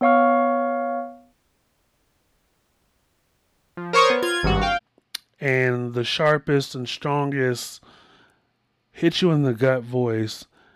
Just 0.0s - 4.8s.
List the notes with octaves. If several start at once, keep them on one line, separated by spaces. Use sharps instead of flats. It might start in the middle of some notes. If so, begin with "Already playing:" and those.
B3 C#5 F5 C#6 F6
F3
A#4 C5 C#5 C#6 D#6
B3
F4 G#6
G#1 G2 F#4
F5 G5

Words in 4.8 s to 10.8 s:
and the sharpest and strongest hit you in the gut voice